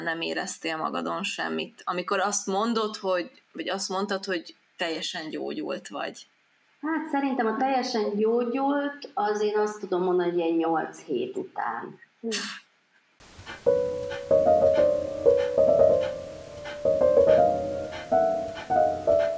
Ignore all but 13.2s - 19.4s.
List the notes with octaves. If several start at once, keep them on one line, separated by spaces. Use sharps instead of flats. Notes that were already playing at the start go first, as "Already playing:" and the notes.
B4 C#5
C#5 D#5
D#5 F5
C#5 D#5
C5 D5
B4 C#5
C#5 D#5
D5 E5
C#5 D#5
C5 D5
C#5 D#5
C5 D5
B4 C#5
C#5 D#5
D#5 F5
E5 F#5
F#5
D#5 F5
D5 E5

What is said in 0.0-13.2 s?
nem éreztél magadon semmit, amikor azt mondod, hogy, vagy azt mondtad, hogy teljesen gyógyult vagy? Hát szerintem a teljesen gyógyult, az én azt tudom mondani, hogy ilyen 8 hét után.